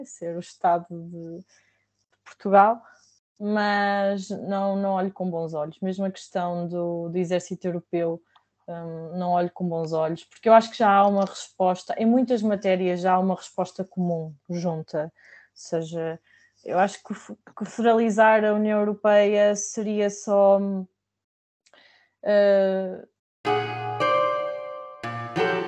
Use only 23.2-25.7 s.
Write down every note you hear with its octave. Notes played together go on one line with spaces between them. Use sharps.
A#2 G#4 F#5
C5 D5
A#2
F3 F#3 G4 A4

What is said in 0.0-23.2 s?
Ser o Estado de, de Portugal mas não, não olho com bons olhos. Mesmo a questão do, do exército europeu, um, não olho com bons olhos, porque eu acho que já há uma resposta, em muitas matérias já há uma resposta comum junta, ou seja, eu acho que, que federalizar a União Europeia seria só uh,